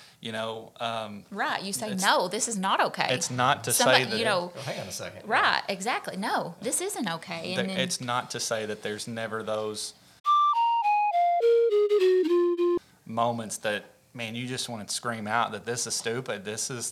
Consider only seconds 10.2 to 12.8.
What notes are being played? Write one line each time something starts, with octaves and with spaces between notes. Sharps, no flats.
D6
A#5
G#5
F5
A#4
G#4
G#4
F#4
D#4
F4
F4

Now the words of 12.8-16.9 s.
moments that man you just want to scream out that this is stupid this is